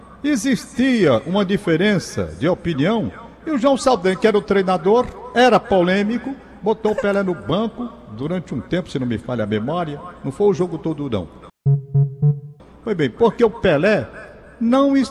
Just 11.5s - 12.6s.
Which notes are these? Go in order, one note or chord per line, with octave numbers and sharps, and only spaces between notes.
C#3
C#3
D3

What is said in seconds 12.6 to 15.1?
Foi bem, porque o Pelé não.